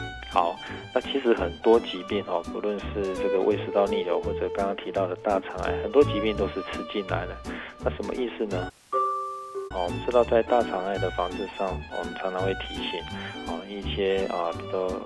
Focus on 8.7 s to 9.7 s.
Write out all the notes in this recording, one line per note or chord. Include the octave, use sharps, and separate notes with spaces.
G4 C5 D6
G4